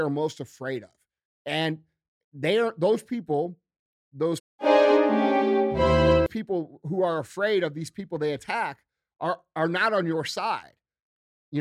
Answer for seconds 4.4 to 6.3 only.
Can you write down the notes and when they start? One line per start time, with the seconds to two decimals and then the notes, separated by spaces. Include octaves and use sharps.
4.62 D4 D#4 G#4 C5 D5 D#5
5.05 A3 C#4 G4
5.75 D#2 E4 C5 B5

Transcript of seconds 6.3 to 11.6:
people who are afraid of these people they attack are are not on your side. You